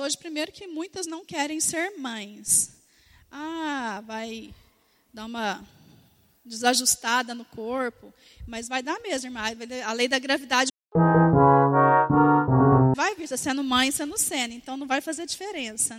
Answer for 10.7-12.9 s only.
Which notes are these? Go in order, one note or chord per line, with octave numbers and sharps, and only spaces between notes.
E3 C4 D#4 G#4
E3
C#3 C#4 F4 G#4 B4
D#4 F#4 A#4 C#5
D3 B3 D4 F#4 A#4
C3 A#3 C#4 F#4
C#3
C3